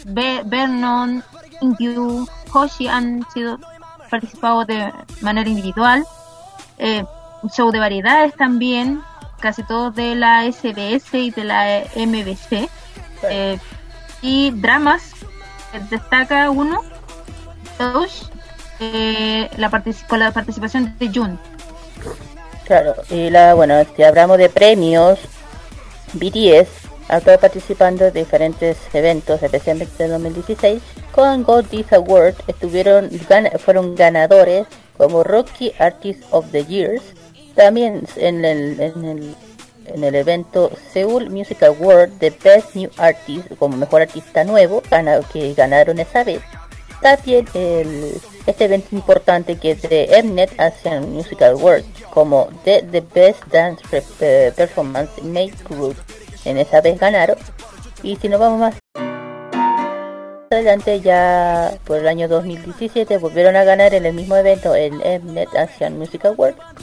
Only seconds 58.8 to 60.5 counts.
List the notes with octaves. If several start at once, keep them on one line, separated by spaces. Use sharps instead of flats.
B2 D#3 D5
F#3 G#3 B3 F4 A#4 B4
G3 D4 F4 C5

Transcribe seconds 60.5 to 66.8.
adelante, ya por el año 2017 volvieron a ganar en el mismo evento, el Mnet Asian Music Awards.